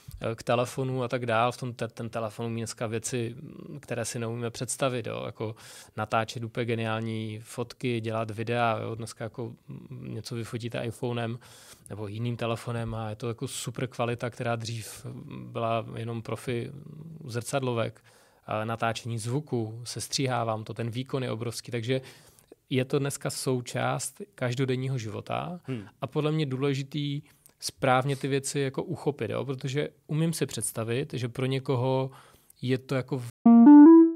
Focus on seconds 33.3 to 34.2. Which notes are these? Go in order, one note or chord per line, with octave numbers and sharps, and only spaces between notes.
A#3
D4
E4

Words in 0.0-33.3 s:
eh, k telefonu a tak dál. V tom te- ten telefon umí dneska věci, které si neumíme představit, jo? jako natáčet úplně geniální fotky, dělat videa. Jo? Dneska jako něco vyfotíte iPhonem nebo jiným telefonem a je to jako super kvalita, která dřív byla jenom profi zrcadlovek. Natáčení zvuku, sestříhávám to, ten výkon je obrovský, takže je to dneska součást každodenního života hmm. a podle mě důležitý správně ty věci jako uchopit, jo? protože umím si představit, že pro někoho je to jako